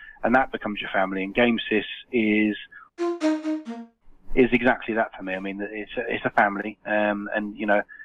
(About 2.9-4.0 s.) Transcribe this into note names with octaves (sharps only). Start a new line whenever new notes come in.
F4
D#4
D#4
A#3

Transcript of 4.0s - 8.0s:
is exactly that for me. I mean, it's a, it's a family, um, and you know,